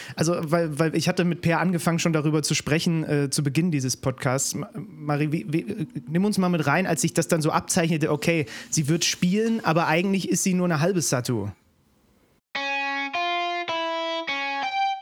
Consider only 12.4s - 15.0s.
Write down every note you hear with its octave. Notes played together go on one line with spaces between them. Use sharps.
C#4
F4
E4
C#4
G5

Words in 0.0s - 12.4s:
also, weil, weil ich hatte mit Per angefangen schon darüber zu sprechen, äh, zu Beginn dieses Podcasts. Marie, wie, wie, nimm uns mal mit rein, als sich das dann so abzeichnete, okay, sie wird spielen, aber eigentlich ist sie nur eine halbe Satu.